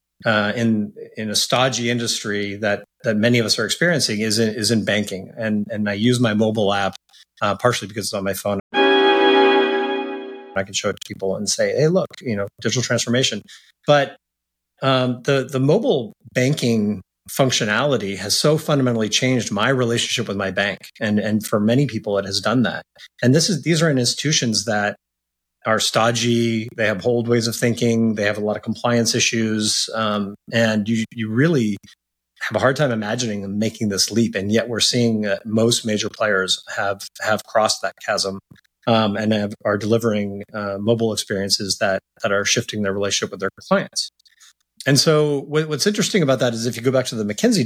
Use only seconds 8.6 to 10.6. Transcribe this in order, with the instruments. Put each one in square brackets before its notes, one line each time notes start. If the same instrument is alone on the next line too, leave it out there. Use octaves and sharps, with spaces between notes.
[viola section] B3 C#4 D#4 E4 G4 G#5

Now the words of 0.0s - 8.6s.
uh, in in a stodgy industry that that many of us are experiencing is in, is in banking, and and I use my mobile app uh, partially because it's on my phone.